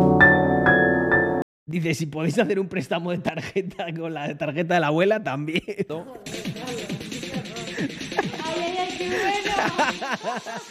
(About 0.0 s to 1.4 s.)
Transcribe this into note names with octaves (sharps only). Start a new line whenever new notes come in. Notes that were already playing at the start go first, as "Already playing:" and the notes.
Already playing: F2 D3 F#3
A6
G#6
A6